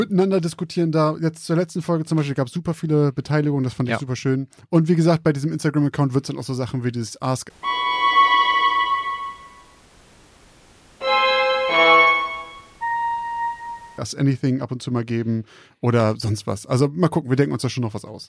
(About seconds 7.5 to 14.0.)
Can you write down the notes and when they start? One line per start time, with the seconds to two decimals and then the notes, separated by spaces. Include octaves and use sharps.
7.65 B5 C#6
11.03 C5 G#5 C6 E6
11.70 E3 C#6
12.82 A#5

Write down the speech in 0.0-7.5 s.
miteinander diskutieren. Da jetzt zur letzten Folge zum Beispiel gab es super viele Beteiligungen, das fand Ja. ich super schön. Und wie gesagt, bei diesem Instagram-Account wird es dann auch so Sachen wie dieses Ask